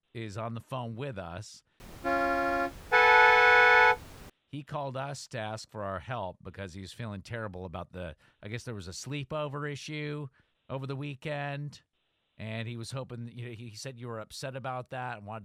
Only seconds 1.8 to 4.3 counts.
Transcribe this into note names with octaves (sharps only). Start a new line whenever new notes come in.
C#4 F4
A4 B4 F#5 G#5 A5